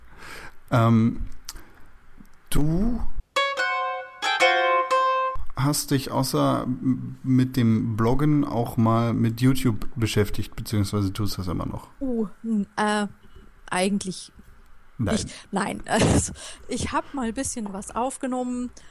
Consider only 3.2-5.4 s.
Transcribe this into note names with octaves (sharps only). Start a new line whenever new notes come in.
C#5
C5 F#5
G#4 A4 G5
F4 F#4 C5
C5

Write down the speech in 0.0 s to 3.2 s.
Ähm, du